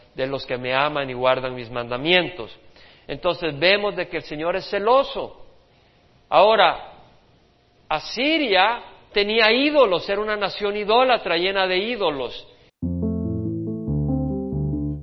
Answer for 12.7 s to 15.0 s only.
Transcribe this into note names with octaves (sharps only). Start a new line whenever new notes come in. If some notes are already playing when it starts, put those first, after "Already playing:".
F2
A3
A2
E3
A3
D2
C4
G3
D2
D3